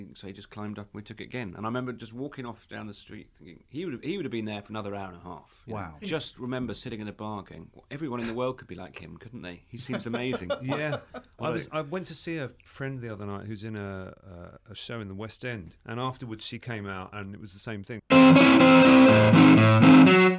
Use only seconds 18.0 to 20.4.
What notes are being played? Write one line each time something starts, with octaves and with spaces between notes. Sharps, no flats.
E3 C4 C5
C4 C#4 E4 C#5
E3 C4 C5
C4 E4
A2
E3 C4 D#4
A2
E3 C4 D#4
F#3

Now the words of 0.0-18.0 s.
he, so he just climbed up and we took it again. And I remember just walking off down the street, thinking he would have, he would have been there for another hour and a half. you know. Wow. Just remember sitting in a bar going, "Well, everyone in the world could be like him, couldn't they? He seems amazing. Yeah, I was. I went to see a friend the other night who's in a, a a show in the West End, and afterwards she came out, and it was the same thing.